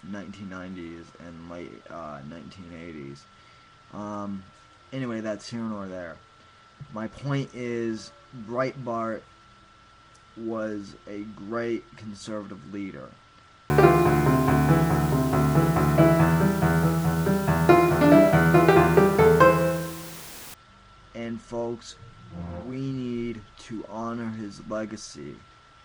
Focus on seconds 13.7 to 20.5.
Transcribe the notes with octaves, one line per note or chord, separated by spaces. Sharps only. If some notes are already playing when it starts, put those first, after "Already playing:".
Already playing: D2
G4
E3 F4
D2
C3
D2
E3
D2
C3
D2
E3
D2
E3 E4
E2
G3
E2
E3
E2
G3
E2
E3 F4
E2
D4
G3 E4
E2
E3 F4
G4
E2 F4
G3 G4
E2 A4
E3 C5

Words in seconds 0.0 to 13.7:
1990s and late uh, 1980s. Um, anyway, that's here nor there. My point is, Breitbart was a great conservative leader.